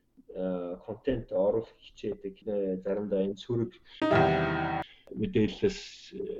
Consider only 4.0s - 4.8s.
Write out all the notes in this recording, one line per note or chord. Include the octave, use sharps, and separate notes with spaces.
D#4
E2 C3 D#3 G3 E4